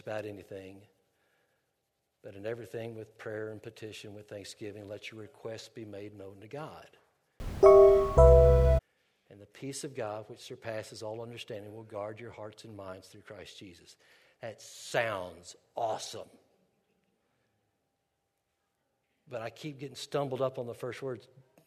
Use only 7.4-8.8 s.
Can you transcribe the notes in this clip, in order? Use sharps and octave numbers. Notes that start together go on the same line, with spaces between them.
G4 D#5 E5 C#6
C2 B4 E5